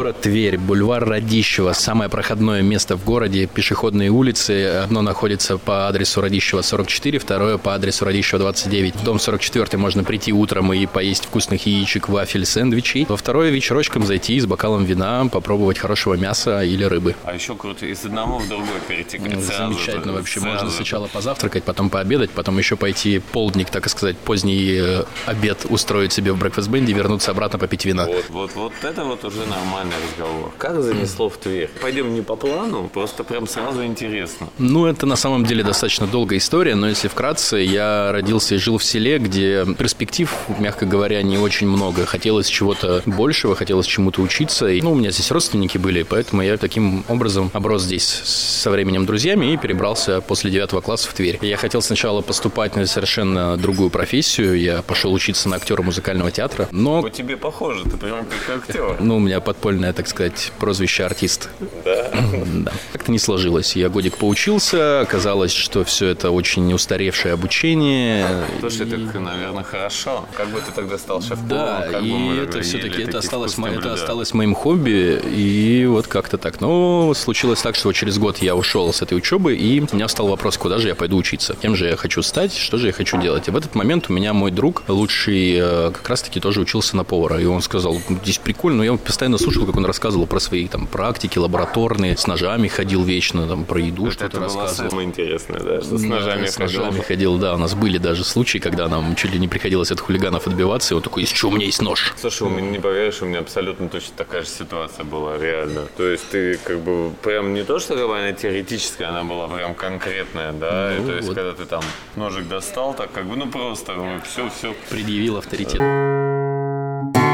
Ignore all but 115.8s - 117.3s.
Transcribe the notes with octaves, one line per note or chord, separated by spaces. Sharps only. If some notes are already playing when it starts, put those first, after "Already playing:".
Already playing: C#3
B2 D3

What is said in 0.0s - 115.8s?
Город Тверь, бульвар Радищева, самое проходное место в городе, пешеходные улицы. Одно находится по адресу Радищева 44, второе по адресу Радищева 29. В дом 44 можно прийти утром и поесть вкусных яичек, вафель, сэндвичей. Во второе вечерочком зайти с бокалом вина, попробовать хорошего мяса или рыбы. А еще круто, из одного в другой перетекать Ну, Замечательно вообще. сразу Можно сначала позавтракать, потом пообедать, потом еще пойти полдник, так сказать, поздний э, обед устроить себе в брекфаст бенде, вернуться обратно попить вина. Вот, вот, вот это вот уже нормальный разговор. Как занесло в Тверь? Пойдем не по плану, просто прям сразу интересно. Ну, это на самом деле достаточно долгая история, но если вкратце, я родился и жил в селе, где перспектив, мягко говоря, не очень много. Хотелось чего-то большего, хотелось чему-то учиться. И, ну, у меня здесь родственники были, поэтому я таким образом оброс здесь со временем друзьями и перебрался после девятого класса в Тверь. Я хотел сначала поступать на совершенно другую профессию. Я пошел учиться на актера музыкального театра, но По тебе похоже, ты прям как актер. ну, у меня подпольное, так сказать, прозвище артист. Да. Да. Как-то не сложилось. Я годик поучился, оказалось, что все это очень устаревшее обучение. Слушай, И- так, наверное, хорошо. Как бы ты тогда стал шеф-поваром? Да, и это все-таки это это осталось моим хобби, и вот как-то так. Но случилось так, что через год я ушел с этой учебы, и у меня встал вопрос, куда же я пойду учиться, кем же я хочу стать, что же я хочу делать. И в этот момент у меня мой друг, лучший, э, как раз-таки тоже учился на повара, и он сказал, здесь прикольно, но я постоянно слушал, как он рассказывал про свои там практики лабораторные, с ножами ходил вечно, там про еду что-то рассказывал. самое интересное, да, что с Да, ножами с ножами ходил. да. У нас были даже случаи, когда нам чуть ли не приходилось от хулиганов отбиваться, и он такой, из чего у меня есть нож? Слушай, у меня не поверишь, у меня абсолютно точно такая же ситуация была, реально. То есть ты как бы прям не то, что она теоретическая, она была прям конкретная, да, и Ну, то есть вот. когда ты там ножик достал, так как бы, ну просто, все, все, Предъявил авторитет.